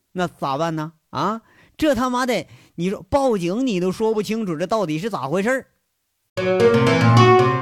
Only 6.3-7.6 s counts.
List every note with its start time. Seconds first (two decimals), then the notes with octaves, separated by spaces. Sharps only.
6.37 F#3
6.60 A#3
6.74 C3
6.87 E3
7.01 A#2
7.17 F#4
7.39 C3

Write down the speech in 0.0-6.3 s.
那咋办呢？啊，这他妈的，你说报警你都说不清楚，这到底是咋回事